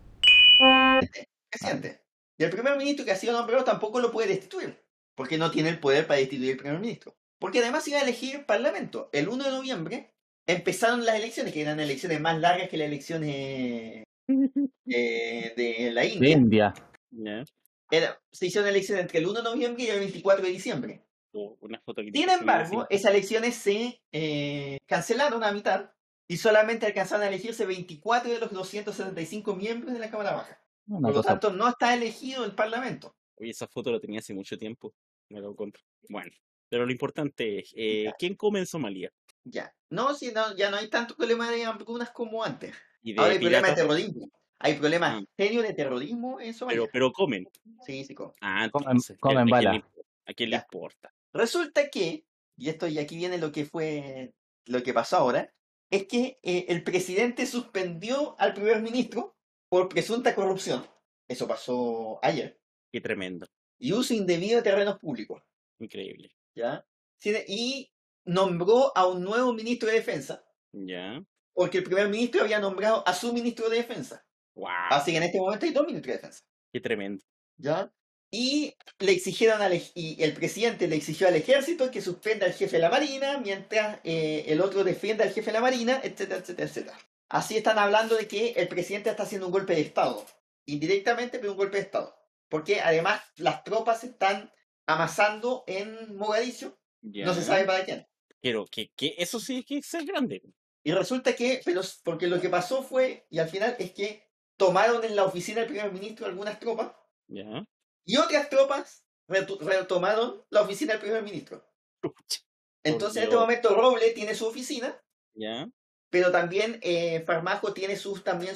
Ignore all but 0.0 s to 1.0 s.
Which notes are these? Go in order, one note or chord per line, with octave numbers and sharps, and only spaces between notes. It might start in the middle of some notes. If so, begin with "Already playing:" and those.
D#7 F#7
C4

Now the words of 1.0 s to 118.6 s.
presidente. presidente. Y el primer ministro que ha sido nombrado tampoco lo puede destituir, porque no tiene el poder para destituir al primer ministro. Porque además iba a elegir parlamento. El 1 de noviembre empezaron las elecciones, que eran elecciones más largas que las elecciones eh, de la De India. India. Ya. Era- se hicieron elecciones entre el 1 de noviembre y el 24 de diciembre. O Una foto que Sin embargo, esas elecciones se eh, cancelaron a mitad y solamente alcanzaron a elegirse 24 de los 275 miembros de la Cámara Baja. Una Por lo cosa tanto, no está elegido el Parlamento. Oye, esa foto la tenía hace mucho tiempo. Me la encontré. Bueno. Pero lo importante es, eh. ¿quién come en Somalia? Ya. No, si no, ya no hay tanto problema de hambrunas como antes. Y de Ahora hay problemas de piratas, terrorismo. Hay problemas Mm. serios de terrorismo en Somalia. pero, pero comen. Sí, sí, co- Ah, Comen- entonces, comen ¿a quién bala. le ¿A quién le importa? Resulta que, y esto y aquí viene lo que fue, lo que pasó ahora, es que eh, el presidente suspendió al primer ministro por presunta corrupción. Eso pasó ayer. Qué tremendo. Y uso indebido de terrenos públicos. Increíble. ¿Ya? Y nombró a un nuevo ministro de defensa, Ya. porque el primer ministro había nombrado a su ministro de defensa. Wow. Así que en este momento hay dos ministros de defensa. Qué tremendo. ¿Ya? Y le exigieron al y el presidente le exigió al ejército que suspenda al jefe de la marina, mientras eh, el otro defienda al jefe de la marina, etcétera, etcétera, etcétera. Así están hablando de que el presidente está haciendo un golpe de Estado. Indirectamente, pero un golpe de Estado. Porque además las tropas están amasando en Mogadiscio. No se sabe para quién. Pero que, que eso sí es que es grande. Y resulta que, pero porque lo que pasó fue, y al final es que tomaron en la oficina del primer ministro algunas tropas Ya. y otras tropas retomaron la oficina del primer ministro. Entonces, en este momento, Roble tiene su oficina, Ya. pero también eh, Farmajo tiene sus, también